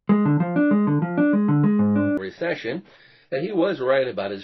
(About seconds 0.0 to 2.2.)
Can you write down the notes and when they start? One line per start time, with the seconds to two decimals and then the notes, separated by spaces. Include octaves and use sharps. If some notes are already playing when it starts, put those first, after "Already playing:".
0.09 G#3
0.25 D3
0.40 F3
0.56 D4
0.71 G#3
0.87 D3
1.02 F3
1.18 D4
1.33 G#3
1.48 D3
1.64 G#3
1.79 G#2
1.96 D4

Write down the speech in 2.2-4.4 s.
recession, he was right about his